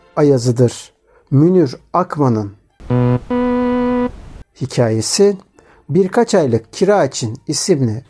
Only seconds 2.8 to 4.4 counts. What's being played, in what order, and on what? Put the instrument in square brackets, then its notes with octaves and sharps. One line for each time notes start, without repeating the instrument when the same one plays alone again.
[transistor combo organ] B2
B3